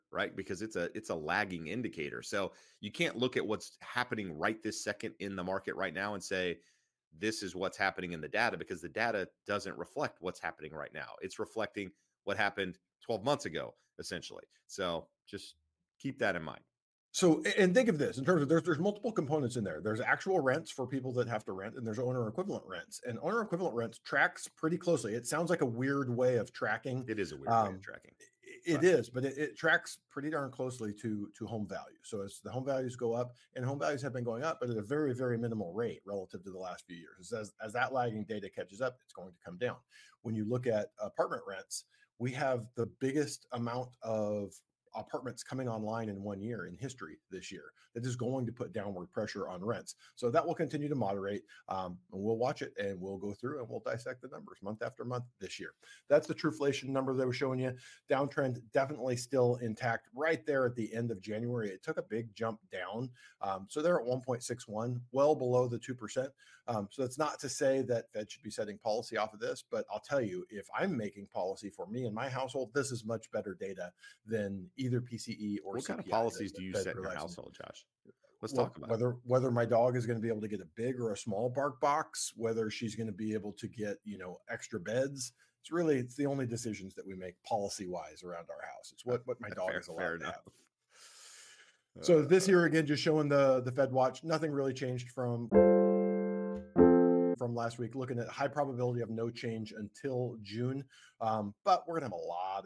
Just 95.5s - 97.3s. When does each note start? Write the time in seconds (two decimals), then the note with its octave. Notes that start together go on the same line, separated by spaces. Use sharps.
95.51 G3 F4 A4 C5
96.76 F3 C4 A4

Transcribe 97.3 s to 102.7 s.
from last week. Looking at high probability of no change until June, um, but we're gonna have a lot